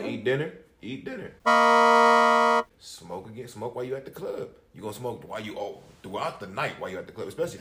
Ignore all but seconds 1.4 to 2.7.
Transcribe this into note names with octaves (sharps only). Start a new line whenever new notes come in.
A#3 A#4 D#5 B5 C#6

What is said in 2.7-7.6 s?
Smoke again. Smoke while you at the club. You gonna smoke while you all throughout the night while you at the club, especially